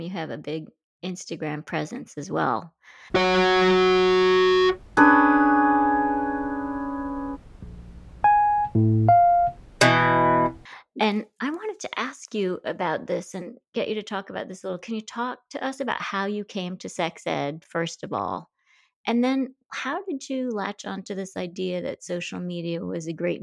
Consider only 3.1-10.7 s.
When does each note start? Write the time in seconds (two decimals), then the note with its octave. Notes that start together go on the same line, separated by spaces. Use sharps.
3.15 F#4 C#5
4.97 C#4 D4 G#4 B4
7.62 A#1
8.24 G#5
8.75 A2
9.09 F5
9.81 B2 E3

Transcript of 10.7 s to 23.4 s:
And I wanted to ask you about this and get you to talk about this a little. Can you talk to us about how you came to sex ed, first of all? And then how did you latch onto this idea that social media was a great